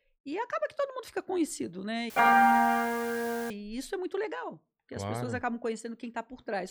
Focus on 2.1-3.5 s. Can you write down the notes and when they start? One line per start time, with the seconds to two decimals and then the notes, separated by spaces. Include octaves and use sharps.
2.16 A#3 F5 G5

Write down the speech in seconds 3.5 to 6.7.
E isso é muito legal. Porque as Claro. pessoas acabam conhecendo quem está por trás.